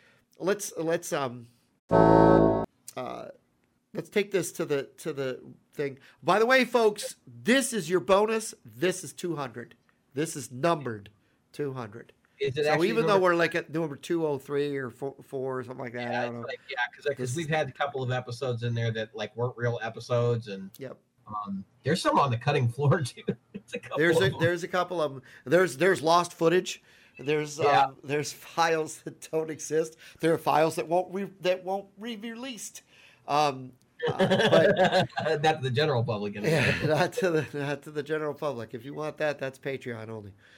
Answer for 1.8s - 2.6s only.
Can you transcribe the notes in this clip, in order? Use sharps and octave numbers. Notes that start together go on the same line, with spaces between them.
A1 F#3 A3